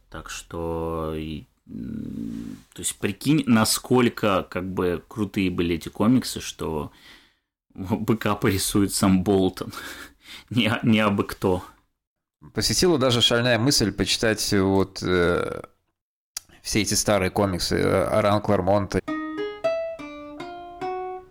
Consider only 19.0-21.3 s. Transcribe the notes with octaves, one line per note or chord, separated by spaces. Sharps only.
D#4
G#4
E5
D4
F4
F#4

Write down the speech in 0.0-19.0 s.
Так что то есть прикинь, насколько как бы крутые были эти комиксы, что бэкапы рисует сам Болтон, не, не абы кто. Посетила даже шальная мысль почитать вот э, все эти старые комиксы run Клэрмонта.